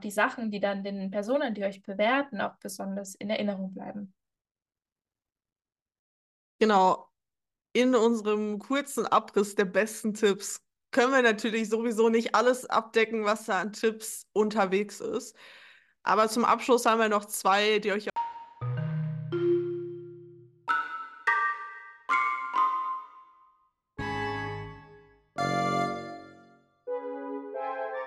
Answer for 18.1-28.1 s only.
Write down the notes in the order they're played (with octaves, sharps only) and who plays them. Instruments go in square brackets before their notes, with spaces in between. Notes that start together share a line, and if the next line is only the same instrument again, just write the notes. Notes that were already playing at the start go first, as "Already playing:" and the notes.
[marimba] A#5
B2
D#3
F4
[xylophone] A#5 E6 F#6
A#5 D6 G6 A#6 B6
C6 D6 F6 C7 C#7
B5 C6 D#6
[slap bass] G#1 D#3 G#3 [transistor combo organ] C#4 [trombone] G#4 [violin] A5 B5
[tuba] F#1 [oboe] D5 [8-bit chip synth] F5
[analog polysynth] C#4 G#4 B4
A4 C5 E5 G5 G#5
C5 A#5 C#6 D6 A6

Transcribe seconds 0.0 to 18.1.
die Sachen, die dann den Personen, die euch bewerten, auch besonders in Erinnerung bleiben. Genau. In unserem kurzen Abriss der besten Tipps können wir natürlich sowieso nicht alles abdecken, was da an Tipps unterwegs ist. Aber zum Abschluss haben wir noch zwei, die euch